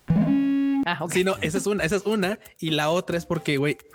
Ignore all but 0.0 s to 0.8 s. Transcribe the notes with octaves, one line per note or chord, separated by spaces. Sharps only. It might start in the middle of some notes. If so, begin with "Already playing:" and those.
E3
G#3
B3
C#4